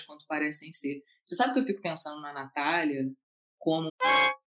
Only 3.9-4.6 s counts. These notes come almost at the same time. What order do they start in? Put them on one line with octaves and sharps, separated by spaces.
C5 G#5 C#6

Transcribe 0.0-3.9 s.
quanto parecem ser. Você sabe que eu fico pensando na Natália como